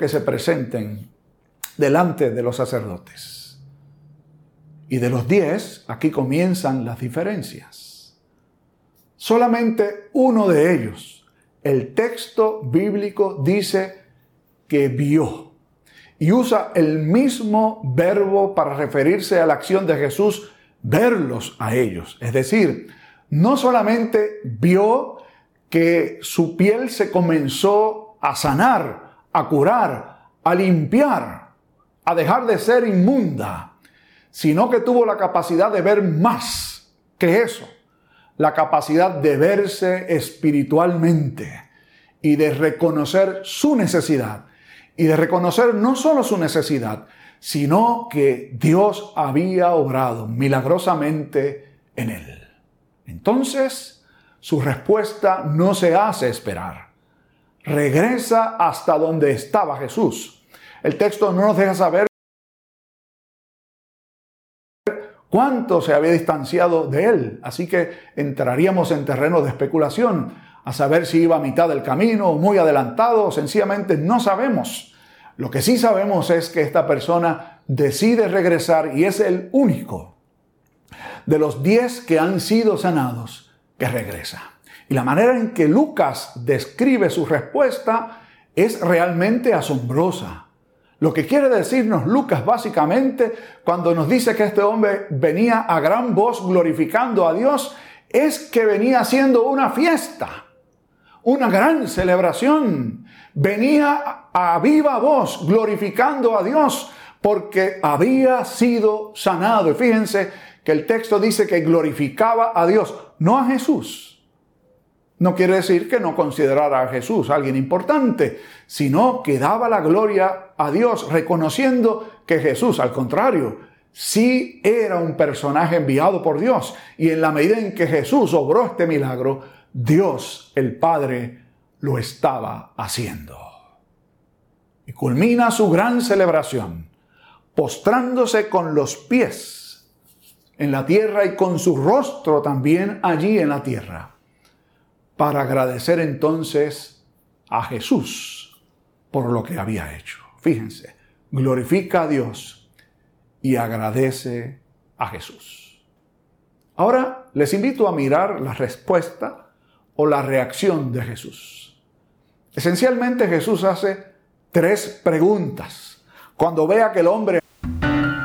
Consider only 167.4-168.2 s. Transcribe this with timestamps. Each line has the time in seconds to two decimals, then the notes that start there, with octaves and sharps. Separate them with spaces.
167.63 E2
167.82 A1 C3 D4 F#6
168.03 F6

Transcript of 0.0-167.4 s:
que se presenten delante de los sacerdotes. Y de los diez, aquí comienzan las diferencias. Solamente uno de ellos, el texto bíblico dice que vio. Y usa el mismo verbo para referirse a la acción de Jesús, verlos a ellos. Es decir, no solamente vio que su piel se comenzó a sanar, a curar, a limpiar, a dejar de ser inmunda, sino que tuvo la capacidad de ver más que eso la capacidad de verse espiritualmente y de reconocer su necesidad. Y de reconocer no solo su necesidad, sino que Dios había obrado milagrosamente en él. Entonces, su respuesta no se hace esperar. Regresa hasta donde estaba Jesús. El texto no nos deja saber cuánto se había distanciado de él. Así que entraríamos en terreno de especulación, a saber si iba a mitad del camino, muy adelantado, sencillamente no sabemos. Lo que sí sabemos es que esta persona decide regresar y es el único de los diez que han sido sanados que regresa. Y la manera en que Lucas describe su respuesta es realmente asombrosa. Lo que quiere decirnos Lucas básicamente cuando nos dice que este hombre venía a gran voz glorificando a Dios es que venía haciendo una fiesta, una gran celebración. Venía a viva voz glorificando a Dios porque había sido sanado. Y fíjense que el texto dice que glorificaba a Dios, no a Jesús no quiere decir que no considerara a Jesús alguien importante, sino que daba la gloria a Dios, reconociendo que Jesús, al contrario, sí era un personaje enviado por Dios. Y en la medida en que Jesús obró este milagro, Dios, el Padre, lo estaba haciendo. Y culmina su gran celebración, postrándose con los pies en la tierra y con su rostro también allí en la tierra para agradecer entonces a Jesús por lo que había hecho. Fíjense, glorifica a Dios y agradece a Jesús. Ahora les invito a mirar la respuesta o la reacción de Jesús. Esencialmente Jesús hace tres preguntas. Cuando ve a aquel hombre